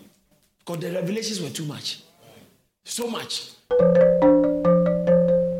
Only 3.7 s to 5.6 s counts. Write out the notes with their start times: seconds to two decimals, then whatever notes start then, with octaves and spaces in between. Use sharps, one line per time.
3.71 B4
3.79 F3 C5
3.95 C5
4.01 D5
4.22 D4 C5
4.44 D5
4.65 F3 C5
4.86 D5
5.07 F3 C5
5.28 C5